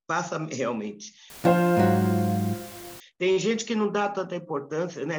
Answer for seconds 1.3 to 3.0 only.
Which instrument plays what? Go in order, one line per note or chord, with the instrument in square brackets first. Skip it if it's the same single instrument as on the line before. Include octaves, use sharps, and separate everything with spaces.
[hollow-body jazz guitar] F3 [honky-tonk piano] F4 C5 F5
[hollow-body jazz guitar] G#2 F#3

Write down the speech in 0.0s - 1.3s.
Passa realmente.